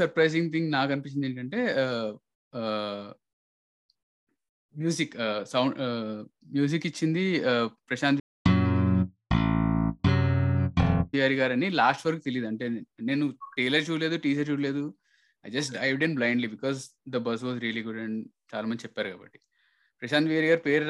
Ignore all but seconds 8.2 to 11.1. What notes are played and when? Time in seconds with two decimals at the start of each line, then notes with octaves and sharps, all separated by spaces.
8.45 F#2 A#2 F#3
9.30 A1
10.04 F#2 C3 F#3
10.77 D#1 F2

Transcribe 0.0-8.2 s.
సర్ప్రైజింగ్ థింగ్ నాకు అనిపించింది ఏంటంటే మ్యూజిక్ సౌండ్ మ్యూజిక్ ఇచ్చింది ప్రశాంత్